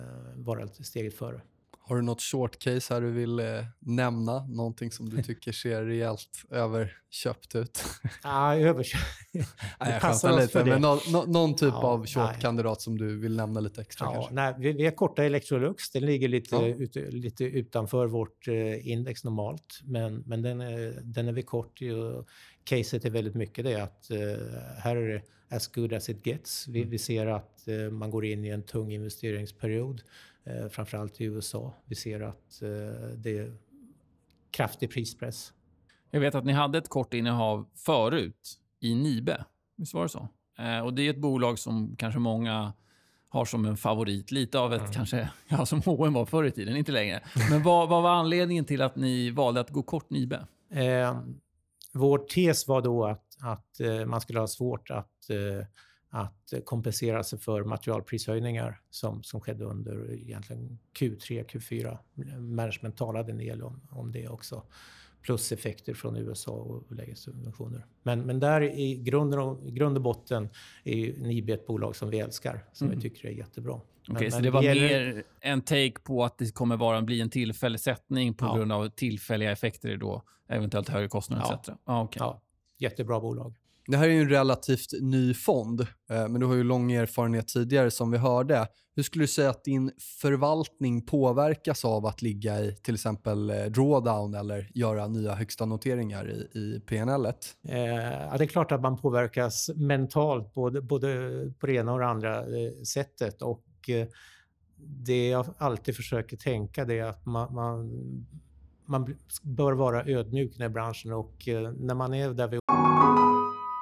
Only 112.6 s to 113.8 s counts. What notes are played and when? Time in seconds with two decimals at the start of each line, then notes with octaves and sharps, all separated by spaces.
112.69 F#2 D#3 F#3 B3 G#5 C#6
112.84 G#5 C#6
112.97 C#6
113.00 G#2 G#3 B3 B5 D#6
113.17 B5 D#6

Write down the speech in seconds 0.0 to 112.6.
vara lite steget före. Har du något short case här du vill eh, nämna? Någonting som du tycker ser rejält överköpt ut? Ja, överköpt. nej, jag skämtar lite, men no, någon typ ja, av short-kandidat som du vill nämna lite extra ja, kanske? Nej, vi, vi är korta Electrolux. Den ligger lite, ja. ut, lite utanför vårt eh, index normalt, men, men den, är, den är vi kort i. Caset är väldigt mycket det att eh, här är det as good as it gets. Vi, mm. vi ser att eh, man går in i en tung investeringsperiod eh, framförallt i USA. Vi ser att eh, det är kraftig prispress. Jag vet att ni hade ett kort innehav förut i Nibe. Visst var det så? Eh, och Det är ett bolag som kanske många har som en favorit. Lite av ett, mm. kanske, ja, som H&M var förr i tiden, inte längre. Men vad, vad var anledningen till att ni valde att gå kort Nibe? Eh, vår tes var då att, att eh, man skulle ha svårt att eh, att kompensera sig för materialprishöjningar som, som skedde under egentligen Q3, Q4. Management talade en del om, om det också. Plus effekter från USA och lägre subventioner. Men, men där i grunden och, grund och botten är Nibe ett bolag som vi älskar, som mm. vi tycker är jättebra. Okej, okay, så det var gäller... mer en take på att det kommer vara bli en tillfällig sättning på ja. grund av tillfälliga effekter då, eventuellt högre kostnader ja. etc. Ah, okay. ja, jättebra bolag. Det här är ju en relativt ny fond, eh, men du har ju lång erfarenhet tidigare som vi hörde. Hur skulle du säga att din förvaltning påverkas av att ligga i till exempel eh, drawdown eller göra nya högsta noteringar i, i PNL? Eh, ja, det är klart att man påverkas mentalt både, både på det ena och det andra eh, sättet. Och eh, det jag alltid försöker tänka det är att man, man man bör vara ödmjuk i den här branschen och eh, när man är där vid